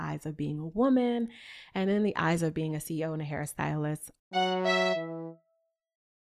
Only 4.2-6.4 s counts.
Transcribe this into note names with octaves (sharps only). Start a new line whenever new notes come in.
F#3 F#5
E5
E3